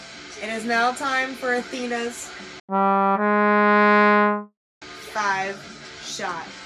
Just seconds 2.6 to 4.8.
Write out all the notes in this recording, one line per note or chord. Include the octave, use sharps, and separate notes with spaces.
G3
G#3